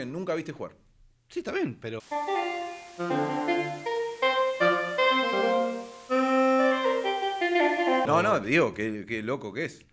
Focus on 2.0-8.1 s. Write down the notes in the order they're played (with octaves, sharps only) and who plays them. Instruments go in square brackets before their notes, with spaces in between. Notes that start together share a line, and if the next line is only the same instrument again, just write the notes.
[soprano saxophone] D4
G4
F4
[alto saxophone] F3
[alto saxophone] D3 [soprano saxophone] C4
[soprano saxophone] C4
F4
A#4
C5
[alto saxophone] F3 [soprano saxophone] D5
[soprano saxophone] C5
[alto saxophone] C4
A#3
G3
A#3
C4
[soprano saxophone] D5
C5
A#4
G4
G4
F4
F4
D4
F4
C4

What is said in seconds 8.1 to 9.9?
No, no, digo, qué, qué loco que es.